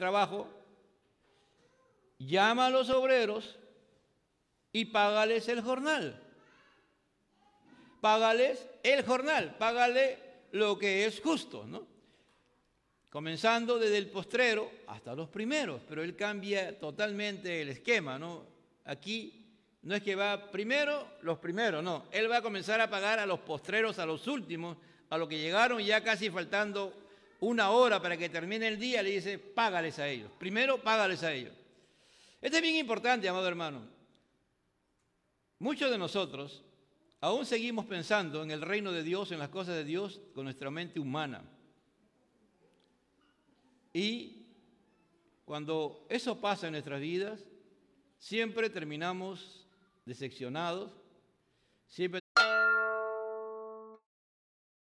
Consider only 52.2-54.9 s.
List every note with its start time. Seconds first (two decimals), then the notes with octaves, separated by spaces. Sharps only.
52.37 A3 E5 F6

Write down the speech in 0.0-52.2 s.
trabajo, llama a los obreros y págales el jornal. Págales el jornal, págale lo que es justo, ¿no? Comenzando desde el postrero hasta los primeros, pero él cambia totalmente el esquema, ¿no? Aquí no es que va primero los primeros, no. Él va a comenzar a pagar a los postreros, a los últimos, a los que llegaron ya casi faltando una hora para que termine el día, le dice, págales a ellos. Primero, págales a ellos. Esto es bien importante, amado hermano. Muchos de nosotros aún seguimos pensando en el reino de Dios, en las cosas de Dios, con nuestra mente humana. Y cuando eso pasa en nuestras vidas, Siempre terminamos decepcionados, siempre